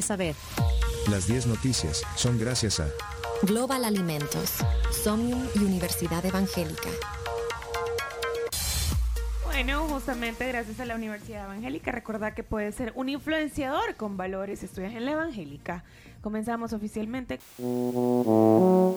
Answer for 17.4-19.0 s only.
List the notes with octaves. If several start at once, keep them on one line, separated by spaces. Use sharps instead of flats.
B2
B2
A2
F#3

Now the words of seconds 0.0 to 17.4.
saber. Las 10 noticias son gracias a Global Alimentos, Somnium y Universidad Evangélica. Bueno, justamente gracias a la Universidad Evangélica, recordad que puedes ser un influenciador con valores estudias en la Evangélica. Comenzamos oficialmente